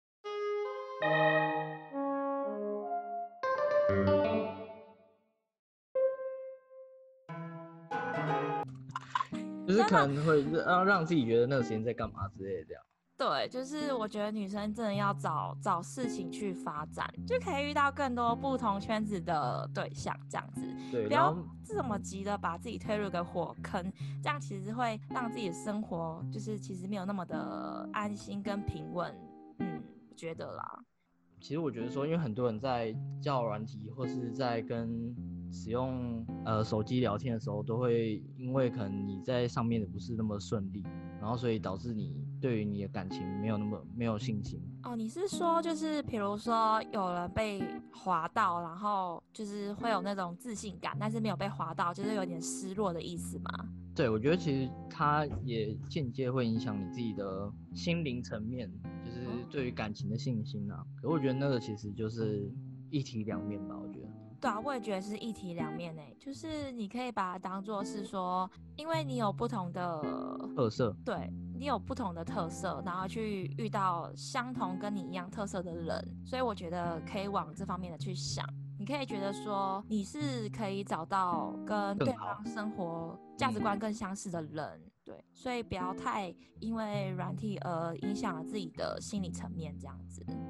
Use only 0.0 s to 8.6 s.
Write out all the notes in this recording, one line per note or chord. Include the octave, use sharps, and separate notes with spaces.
G#4
C5
D#3 D#5 G#5
C#4
G#3
F5
C5
D5
D5
G2
D4
A3
C5
E3
F2 A#2 G3 C4 B4 G#5
D3 D#3 E5
F#4 G#4 A#4 C5 D#5 G#5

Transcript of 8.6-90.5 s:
就是可能会让让自己觉得那个时间在干嘛之类的这样。对，就是我觉得女生真的要找找事情去发展，就可以遇到更多不同圈子的对象，这样子。对，不要这么急的把自己推入个火坑，这样其实会让自己的生活就是其实没有那么的安心跟平稳。嗯，我觉得啦。其实我觉得说，因为很多人在教软体或是在跟使用呃手机聊天的时候，都会因为可能你在上面的不是那么顺利，然后所以导致你对于你的感情没有那么没有信心。哦，你是说就是比如说有人被划到，然后就是会有那种自信感，但是没有被划到，就是有点失落的意思吗？对，我觉得其实它也间接会影响你自己的心灵层面，就是对于感情的信心啊。可我觉得那个其实就是一体两面吧，我觉得。对啊，我也觉得是一体两面诶，就是你可以把它当做是说，因为你有不同的特色，对你有不同的特色，然后去遇到相同跟你一样特色的人，所以我觉得可以往这方面的去想。你可以觉得说你是可以找到跟对方生活价值观更相似的人，对，所以不要太因为软体而影响了自己的心理层面这样子。